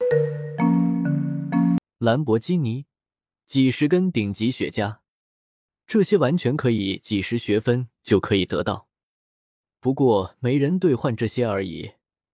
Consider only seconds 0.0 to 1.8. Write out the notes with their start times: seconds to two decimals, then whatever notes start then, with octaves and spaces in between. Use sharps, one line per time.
0.01 B4
0.11 D3 A#4
0.58 F3 A#3 C#4
1.06 D3
1.52 F3 A#3 C#4